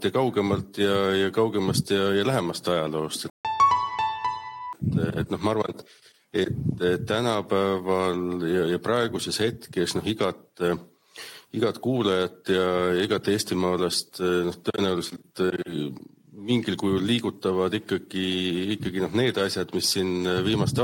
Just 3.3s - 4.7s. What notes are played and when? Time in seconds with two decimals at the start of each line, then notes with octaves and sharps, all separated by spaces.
3.45 A5
3.60 C#6
3.71 B5
3.99 A5
4.25 B5